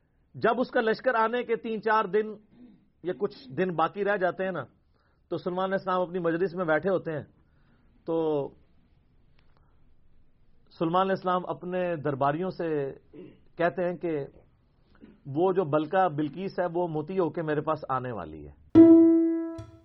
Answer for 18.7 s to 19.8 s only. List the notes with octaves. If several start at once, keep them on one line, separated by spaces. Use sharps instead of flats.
E4